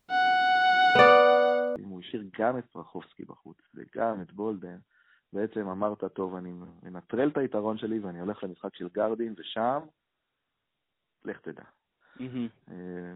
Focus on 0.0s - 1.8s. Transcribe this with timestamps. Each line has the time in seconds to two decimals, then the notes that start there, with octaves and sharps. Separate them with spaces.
0.11 F#5
0.95 B3 D5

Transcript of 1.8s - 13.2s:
אם הוא השאיר גם את פרחובסקי בחוץ וגם את בולדן, בעצם אמרת, טוב, אני מנטרל את היתרון שלי ואני הולך למשחק של גארדים, ושם, לך תדע. Mm-hmm.